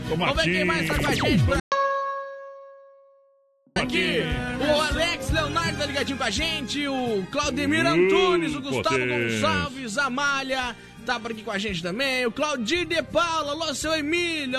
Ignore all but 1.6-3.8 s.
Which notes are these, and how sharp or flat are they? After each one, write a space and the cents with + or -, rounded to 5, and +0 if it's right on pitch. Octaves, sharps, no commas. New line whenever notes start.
C#5 -15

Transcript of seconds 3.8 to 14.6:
aqui. O Alex Leonardo tá ligadinho com a gente. O Claudemir Uh, Antunes, o Gustavo potência. Gonçalves, a Malha. Tá por aqui com a gente também. O Claudir De Paula, alô, seu Emílio,